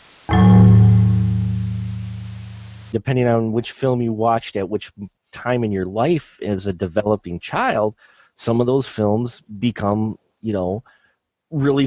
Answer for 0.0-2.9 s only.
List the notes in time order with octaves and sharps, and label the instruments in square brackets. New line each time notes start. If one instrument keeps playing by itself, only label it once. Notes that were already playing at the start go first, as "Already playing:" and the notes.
[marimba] E2 A2 F#3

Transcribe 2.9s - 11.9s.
depending on which film you watched at which time in your life as a developing child, some of those films become, you know, really